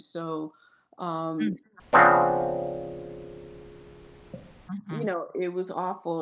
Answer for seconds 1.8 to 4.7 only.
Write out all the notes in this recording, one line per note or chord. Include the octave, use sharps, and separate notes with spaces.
C#3 F3 B3 C4 D4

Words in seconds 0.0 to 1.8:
So um Mm,